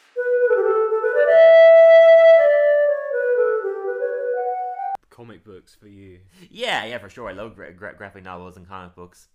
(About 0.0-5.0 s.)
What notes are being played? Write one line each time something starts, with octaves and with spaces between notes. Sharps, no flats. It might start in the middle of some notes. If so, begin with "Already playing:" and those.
B4
B4
A4
G4
A4
A4
B4
D5
E5
D5
C#5
B4
A4
G4
B4
C#5
B4
F#5
G5